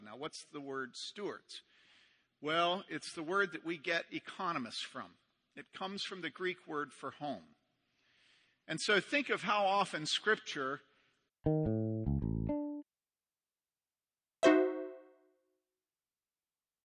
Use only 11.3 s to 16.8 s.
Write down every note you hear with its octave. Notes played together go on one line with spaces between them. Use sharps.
D#3
A2
C#2
A1
D4
D#4 F#4 C5 E5